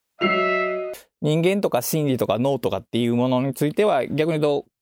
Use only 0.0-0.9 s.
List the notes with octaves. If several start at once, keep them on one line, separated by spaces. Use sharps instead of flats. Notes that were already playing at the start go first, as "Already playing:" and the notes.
F#3 F#4 D#5 E5 C7 F7